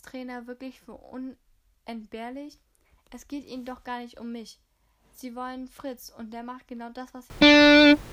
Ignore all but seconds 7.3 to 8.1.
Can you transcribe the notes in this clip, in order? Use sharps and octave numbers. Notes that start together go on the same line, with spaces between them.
D4